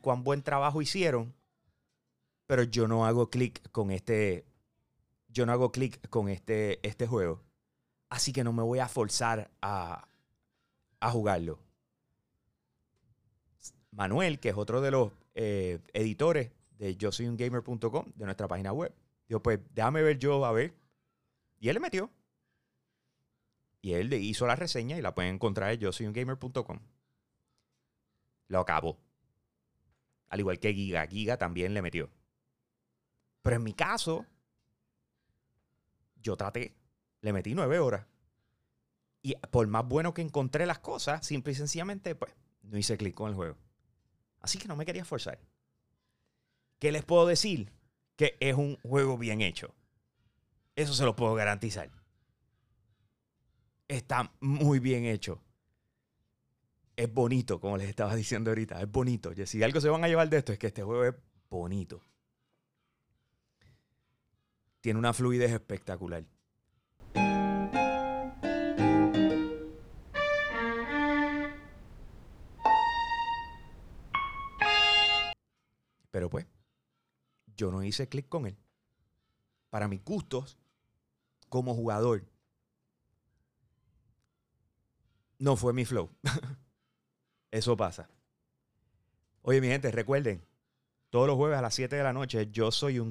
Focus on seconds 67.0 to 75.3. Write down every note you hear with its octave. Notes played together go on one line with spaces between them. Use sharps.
D#2 G3 G#5
C4 F5 G#5
D4 E4
G#2 D#3 G4 G#5
G3 D#4
A#4
D5
A#3
D4
A5 A#5
C#6
G#4 F5 G#5 D#6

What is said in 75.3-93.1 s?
Pero pues, yo no hice clic con él. Para mis gustos, como jugador, no fue mi flow. Eso pasa. Oye, mi gente, recuerden, todos los jueves a las 7 de la noche, yo soy un